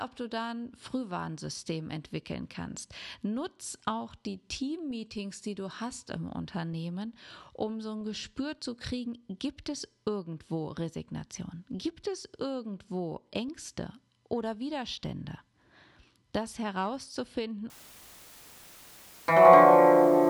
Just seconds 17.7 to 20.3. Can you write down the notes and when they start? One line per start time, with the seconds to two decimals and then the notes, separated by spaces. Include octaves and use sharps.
19.28 E3
19.36 F#3
19.45 F3
19.53 D3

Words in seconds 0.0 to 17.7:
ob du da ein Frühwarnsystem entwickeln kannst. Nutz auch die Team-Meetings, die du hast im Unternehmen, um so ein Gespür zu kriegen, gibt es irgendwo Resignation? Gibt es irgendwo Ängste oder Widerstände? Das herauszufinden,